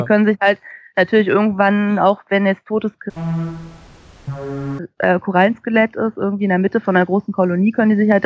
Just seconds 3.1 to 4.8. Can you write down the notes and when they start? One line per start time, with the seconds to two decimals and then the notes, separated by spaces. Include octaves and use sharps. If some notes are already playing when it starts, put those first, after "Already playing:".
3.16 E3
4.27 C#3